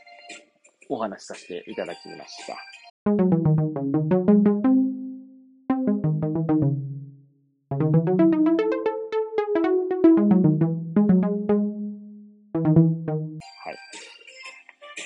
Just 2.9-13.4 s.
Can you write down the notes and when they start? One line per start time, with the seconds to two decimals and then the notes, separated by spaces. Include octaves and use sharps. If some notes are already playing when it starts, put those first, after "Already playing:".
3.06 G#3
3.19 F#3
3.32 E3
3.45 D#3
3.58 D#3
3.76 C#3
3.94 D#3
4.11 F#3
4.28 G#3
4.46 G#3
4.64 C4
5.70 C4
5.87 G#3
6.04 D#3
6.23 D#3
6.35 E3
6.49 D#3
6.62 C#3
7.71 C#3
7.80 D#3
7.94 E3
8.07 F#3
8.19 E4
8.32 D#4
8.46 E4
8.59 A4
8.72 C5
8.86 A4
9.12 A4
9.38 G#4
9.55 E4
9.64 F#4
9.91 F#4
10.04 E4
10.17 G#3
10.31 F#3
10.44 D#3
10.61 E3
10.96 G#3
11.09 F#3
11.23 G#3
11.49 G#3
12.55 E3
12.65 D#3
12.76 E3
13.08 D#3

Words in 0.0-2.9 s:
お話しさせていただきました。は